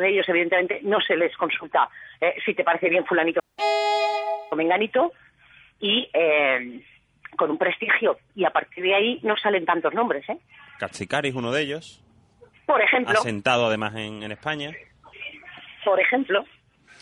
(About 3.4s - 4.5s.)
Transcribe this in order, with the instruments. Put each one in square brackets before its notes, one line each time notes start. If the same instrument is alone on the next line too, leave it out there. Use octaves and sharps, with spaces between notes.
[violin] G#4 [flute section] E5 G#5